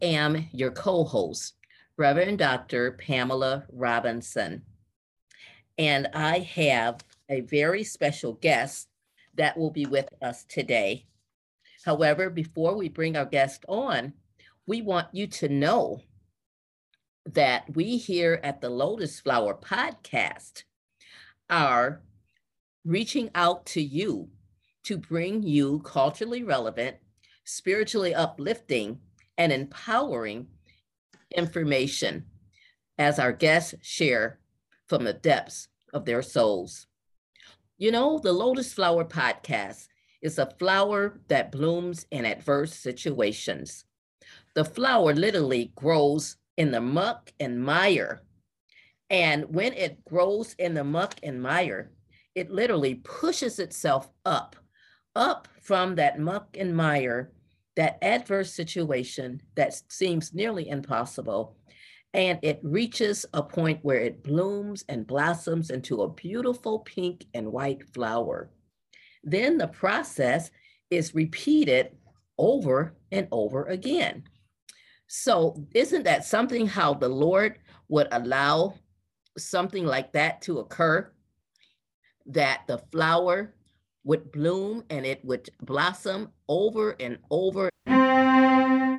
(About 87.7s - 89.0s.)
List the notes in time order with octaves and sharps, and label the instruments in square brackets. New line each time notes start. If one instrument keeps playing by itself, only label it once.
[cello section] C4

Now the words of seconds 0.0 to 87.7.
am your co host, Reverend Dr. Pamela Robinson, and I have a very special guest that will be with us today. However, before we bring our guest on, we want you to know that we here at the Lotus Flower Podcast are reaching out to you to bring you culturally relevant, spiritually uplifting, and empowering information as our guests share from the depths of their souls. You know, the Lotus Flower Podcast is a flower that blooms in adverse situations. The flower literally grows in the muck and mire. And when it grows in the muck and mire, it literally pushes itself up, up from that muck and mire, that adverse situation that seems nearly impossible. And it reaches a point where it blooms and blossoms into a beautiful pink and white flower. Then the process is repeated over and over again. So, isn't that something how the Lord would allow something like that to occur? That the flower would bloom and it would blossom over and over